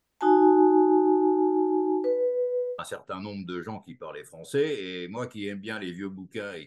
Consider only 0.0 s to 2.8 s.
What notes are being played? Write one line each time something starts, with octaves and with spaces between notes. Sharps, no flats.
D#4 F#4 G#5 A5
B4